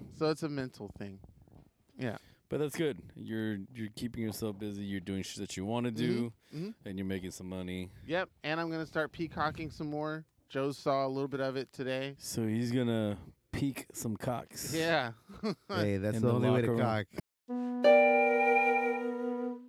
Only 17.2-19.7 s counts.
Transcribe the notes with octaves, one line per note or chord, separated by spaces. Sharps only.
B3
A#4 D5 G5